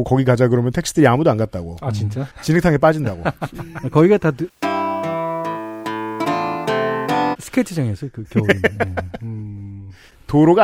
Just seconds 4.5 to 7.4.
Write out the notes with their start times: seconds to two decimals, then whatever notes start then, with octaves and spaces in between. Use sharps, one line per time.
4.62 G2 E4 G4
5.03 E3
5.45 A2
5.86 A2
6.20 E4
6.26 E2 D4 F4
6.67 C3 A3 C4
7.08 F2 B3 D4